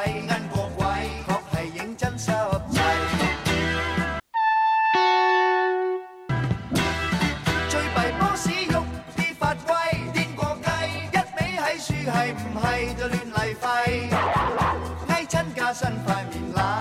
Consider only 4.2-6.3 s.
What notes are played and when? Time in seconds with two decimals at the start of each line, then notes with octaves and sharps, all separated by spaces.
4.36 A5
4.95 F#4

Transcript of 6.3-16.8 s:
最弊波屎喐啲发威，癫过鸡，一味喺树系唔系就乱嚟吠，挨亲架身块面乸